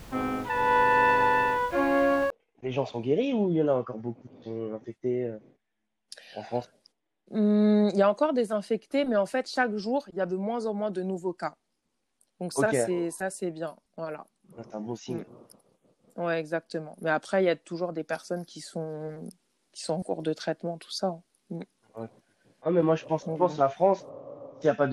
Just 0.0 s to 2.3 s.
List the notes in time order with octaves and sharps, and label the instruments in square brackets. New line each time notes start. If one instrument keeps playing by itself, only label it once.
[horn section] G#2 B2 C4
[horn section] G#2 C3 A5 [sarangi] B4
[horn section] C#4 F4 [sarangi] C#5